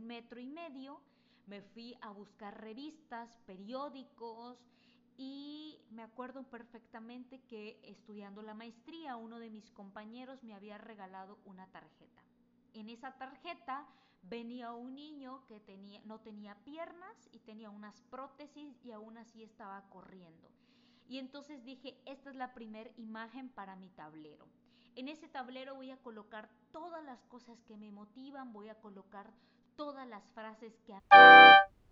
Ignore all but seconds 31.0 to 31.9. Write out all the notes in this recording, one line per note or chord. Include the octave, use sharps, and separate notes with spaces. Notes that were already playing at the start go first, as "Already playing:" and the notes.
G2 E3 C4 E4 D5 G5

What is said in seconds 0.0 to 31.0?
metro y medio, me fui a buscar revistas, periódicos y me acuerdo perfectamente que estudiando la maestría uno de mis compañeros me había regalado una tarjeta. En esa tarjeta venía un niño que tenía, no tenía piernas y tenía unas prótesis y aún así estaba corriendo. Y entonces dije, esta es la primera imagen para mi tablero. En ese tablero voy a colocar todas las cosas que me motivan, voy a colocar todas las frases que a